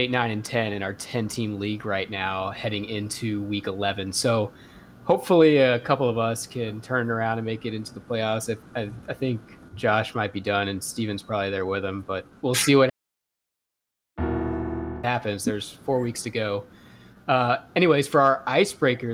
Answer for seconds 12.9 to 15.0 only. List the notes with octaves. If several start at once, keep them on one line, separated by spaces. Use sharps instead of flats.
D#1 B2 E4 A#4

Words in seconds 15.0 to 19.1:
happens. There's four weeks to go. Uh, anyways, for our icebreaker